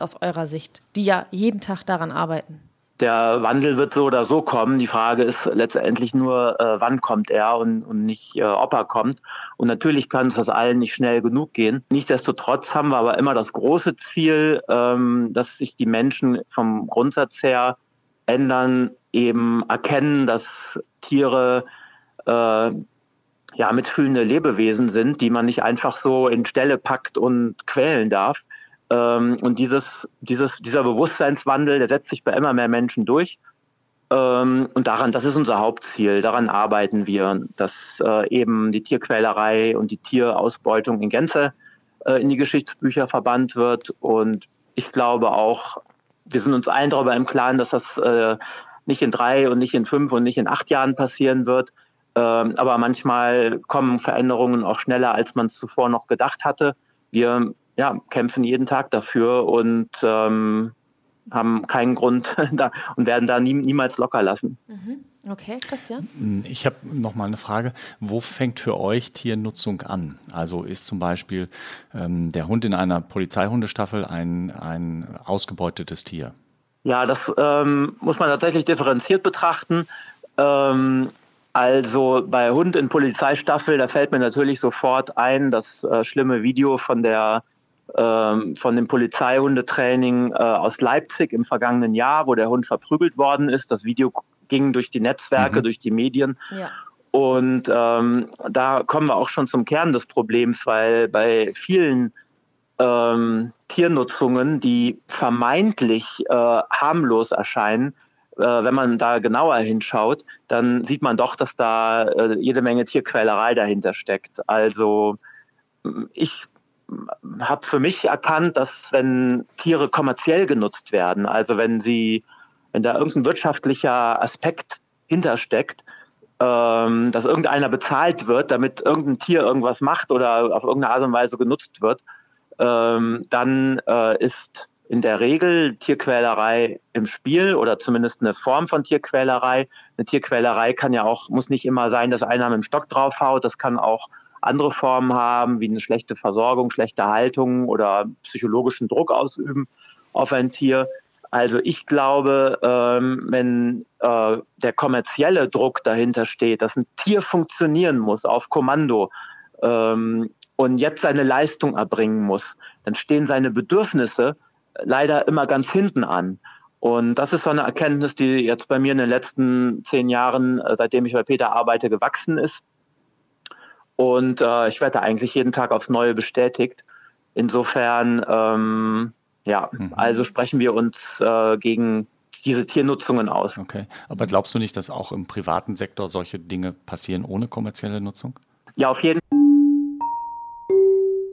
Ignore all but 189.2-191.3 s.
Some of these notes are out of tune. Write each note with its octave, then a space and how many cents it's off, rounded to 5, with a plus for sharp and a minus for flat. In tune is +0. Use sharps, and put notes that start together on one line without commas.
D4 -30
A#5 +10
G4 -30